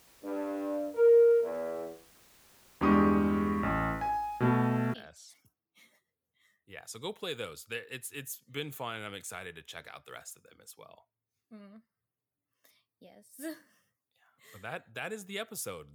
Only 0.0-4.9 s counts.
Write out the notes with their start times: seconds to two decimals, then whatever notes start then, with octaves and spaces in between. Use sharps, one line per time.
0.22 G2
0.94 A#4
1.41 E2
2.81 E2 G2 G#3 G4 C#6 D#6
3.63 A1
4.01 G#5
4.40 B2 A3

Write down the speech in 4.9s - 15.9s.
And yeah, so go play those. It's it's been fun. And I'm excited to check out the rest of them as well. Mm. Yes. But that that is the episode.